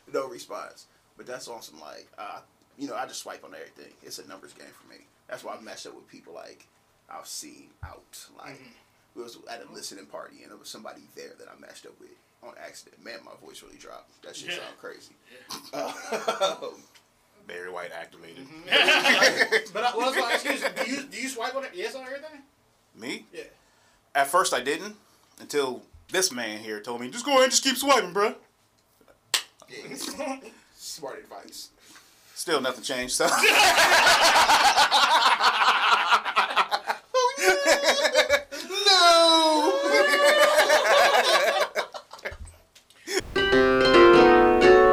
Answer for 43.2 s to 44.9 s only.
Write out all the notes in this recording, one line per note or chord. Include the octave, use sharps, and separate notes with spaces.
G4 B5
C3
C5 C6
A#3 F4 E5
A3 B3 D#4
F#4 A4 C#5 F#5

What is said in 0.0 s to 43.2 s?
no response. But that's on some like, uh, you know, I just swipe on everything. It's a numbers game for me. That's why I matched up with people like I've seen out. Like we was at a listening party and there was somebody there that I matched up with on accident. Man, my voice really dropped. That shit Yeah. sound crazy. yeah. Um, Barry White activated. But I, what I was going to ask you is, do you, do you swipe on it? Yes on everything? Me? Yeah. At first, I didn't until this man here told me, just go ahead and just keep swiping, bro. yeah. Smart advice. Still nothing changed. So.